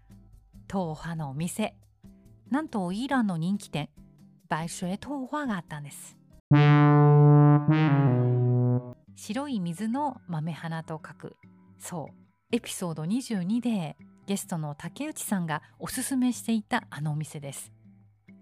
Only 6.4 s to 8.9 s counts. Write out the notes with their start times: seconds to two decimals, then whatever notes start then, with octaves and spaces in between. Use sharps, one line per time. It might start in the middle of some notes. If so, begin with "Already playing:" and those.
6.51 D3
7.68 D#3
7.88 C#3
8.07 B2